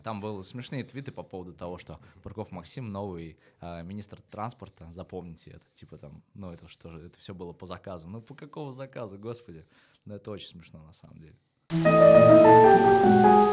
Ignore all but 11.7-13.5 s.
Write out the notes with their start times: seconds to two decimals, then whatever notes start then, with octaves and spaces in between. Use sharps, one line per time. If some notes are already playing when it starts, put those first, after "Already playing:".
Already playing: E3
11.85 A3 D#5
12.00 D5
12.15 A#2 D#5
12.30 E4 E5
12.44 A#2 A4 A5
12.64 G4 G5
12.74 F#3
12.84 G4 G5
13.03 G#3 F#4 F#5
13.24 G#4 G#5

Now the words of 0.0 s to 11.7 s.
Там были смешные твиты по поводу того, что Парков Максим новый э, министр транспорта, запомните это, типа там, ну это что же, это все было по заказу. Ну по какому заказу, господи? Ну это очень смешно на самом деле.